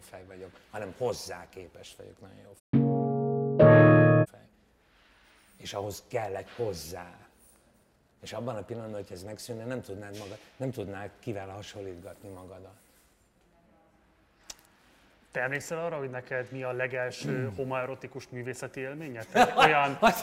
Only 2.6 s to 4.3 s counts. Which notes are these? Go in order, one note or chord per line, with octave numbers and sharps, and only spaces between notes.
C#3 A#3 C#4
A#2 D#3 A#3 A4 C#5 D#5